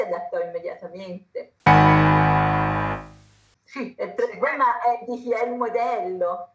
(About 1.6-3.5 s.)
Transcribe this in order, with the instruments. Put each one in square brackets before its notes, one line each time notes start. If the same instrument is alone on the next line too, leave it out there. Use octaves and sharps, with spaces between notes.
[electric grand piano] G#1 D#3 F#5 G#5 B5 C#7